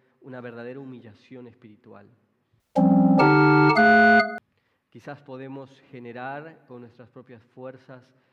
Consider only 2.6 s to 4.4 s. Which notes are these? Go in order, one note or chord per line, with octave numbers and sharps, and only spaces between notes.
F3 G3 C4 C#4
D3 D#4 G4 F#5 A5 F6
A3 G#4 F5 F#6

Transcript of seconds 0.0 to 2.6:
una verdadera humillación espiritual.